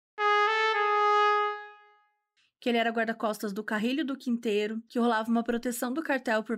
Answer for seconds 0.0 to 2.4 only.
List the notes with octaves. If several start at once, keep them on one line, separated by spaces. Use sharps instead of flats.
G#4
A4
G#4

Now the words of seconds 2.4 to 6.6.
Que ele era guarda-costas do Carrilho do Quinteiro, que rolava uma proteção do cartel por